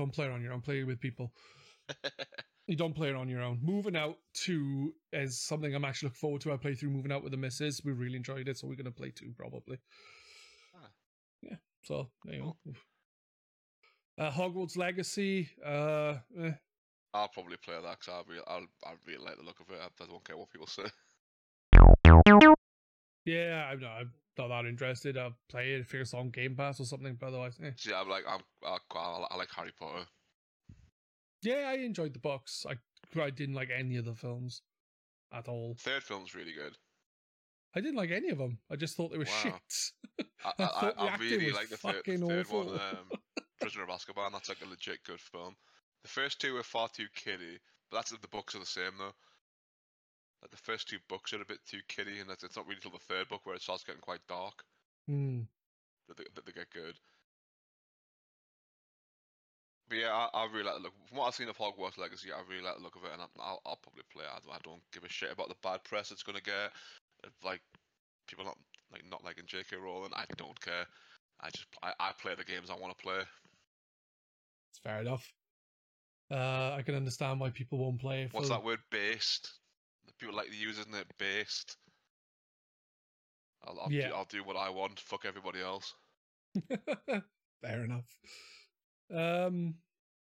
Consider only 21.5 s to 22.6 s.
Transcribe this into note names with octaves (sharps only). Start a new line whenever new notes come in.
F1
E2
G#3
D#4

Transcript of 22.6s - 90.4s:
yeah, I'm not, I'm not that interested. I'll play it if it's on Game Pass or something. But otherwise, eh. See, I'm like, I'm, I, I like Harry Potter. Yeah, I enjoyed the books. I I didn't like any of the films at all. Third film's really good. I didn't like any of them. I just thought they were Wow. shit. I, I I, I, really like the third, the third one, um, Prisoner of Azkaban. That's like a legit good film. The first two were far too kiddie, but that's the books are the same though. Like the first two books are a bit too kiddie, and it's, not really till the third book where it starts getting quite dark Hmm. that they, that they get good. But yeah, I, I really like the look. From what I've seen of Hogwarts Legacy, I really like the look of it, and I, I'll, I'll probably play it. I don't, I don't give a shit about the bad press it's gonna get. If, like people not like not liking J.K. Rowling, I don't care. I just I, I play the games I want to play. It's fair enough. Uh, I can understand why people won't play it. What's that word? Based. People like to use, isn't it? Based. I'll I'll, Yeah. do, I'll do what I want. Fuck everybody else. Fair enough. Um,